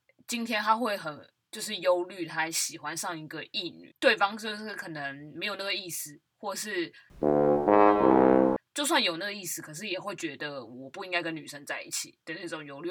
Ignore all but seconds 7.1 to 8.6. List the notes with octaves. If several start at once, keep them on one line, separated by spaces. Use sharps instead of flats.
D2
G#2
C2